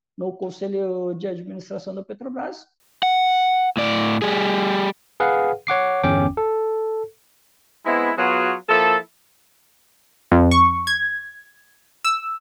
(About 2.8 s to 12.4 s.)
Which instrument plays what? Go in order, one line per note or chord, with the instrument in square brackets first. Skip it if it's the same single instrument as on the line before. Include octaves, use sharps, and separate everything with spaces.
[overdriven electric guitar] F#5
A2 D5
G3 G#4
[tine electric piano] G#4 B4 F5 F#5
C#5 F#5 D6 C7
G1 E2 C#4 G5 D6
A4
[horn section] G#3 B3 C4 E4
F#3 B3 F4 F#4 G#4
F3 A#3 E4 A4
[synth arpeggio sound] F2
C#6
G#6
E6